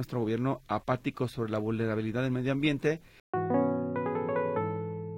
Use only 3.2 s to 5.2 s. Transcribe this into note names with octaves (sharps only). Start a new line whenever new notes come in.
G#2 E3 F#4
B3
C#4
B4
G#4
A4
C#5
B4
G#2 E3 A4